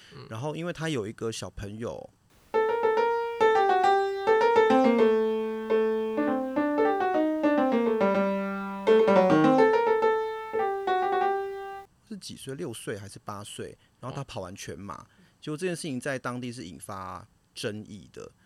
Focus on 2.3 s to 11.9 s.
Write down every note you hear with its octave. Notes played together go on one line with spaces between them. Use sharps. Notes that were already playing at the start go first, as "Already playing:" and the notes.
A4
A#4
A4
A#4
A4
G4
F#4
G4
A4
A#4
A4
C4
A#3
A3
A3
D4
C4
D4
A4
G4
F#4
D#4
D4
C4
A#3
A3
G3
G3
A3
A3
G3
F#3
D#3
C4
A4
A#4
A4
A4
A4
G4
F#4
G4
F#4
G4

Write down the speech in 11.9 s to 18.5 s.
是几岁，六岁还是八岁，然后他跑完全马，哦、结果这件事情在当地是引发争议的。